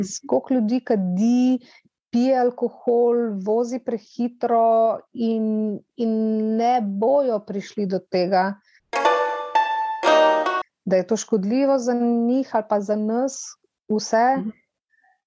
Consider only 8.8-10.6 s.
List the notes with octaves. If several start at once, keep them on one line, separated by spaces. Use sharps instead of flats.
A#3 C#4
B4 D5 A5
A5
F#3 G3 A#3 D#4
F#4